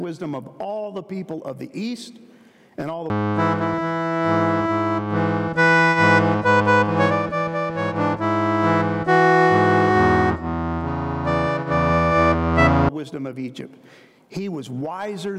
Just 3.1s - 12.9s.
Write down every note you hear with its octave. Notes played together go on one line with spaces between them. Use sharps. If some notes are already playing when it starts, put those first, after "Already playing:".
Already playing: G#2
E3 E4
E4
E3
G#2
G#2
E3
E3 B4
G#2
G#2 B4
B4
E3
C#5
D5
E3 D5
D5
G#2 C#5
D4
G#2 E4
E3
E3 F#4
G#2
E2
E2
C#3
E3 D5
E2 D5
E2
C#3 E5